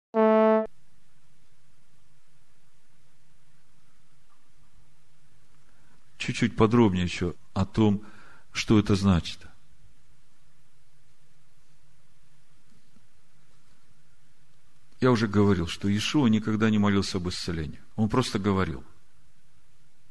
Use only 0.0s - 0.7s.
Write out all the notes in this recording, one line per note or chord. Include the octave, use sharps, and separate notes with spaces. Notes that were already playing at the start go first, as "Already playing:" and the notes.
A3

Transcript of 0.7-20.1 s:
Чуть-чуть подробнее еще о том, что это значит. Я уже говорил, что Иешуа никогда не молился об исцелении. Он просто говорил.